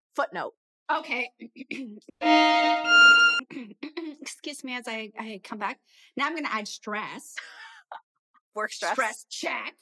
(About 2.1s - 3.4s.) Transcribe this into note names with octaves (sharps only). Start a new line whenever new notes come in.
D#4 F5
F6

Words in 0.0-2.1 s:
footnote. Okay.